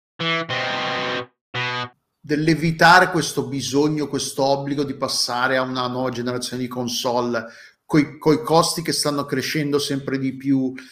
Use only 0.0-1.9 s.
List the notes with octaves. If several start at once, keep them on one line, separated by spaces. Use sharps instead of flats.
E3
B2 C4
B2